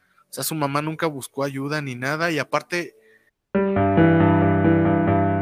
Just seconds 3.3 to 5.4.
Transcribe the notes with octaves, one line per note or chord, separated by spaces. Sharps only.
G3
G2
E3
G2
G2
E3
G2
G2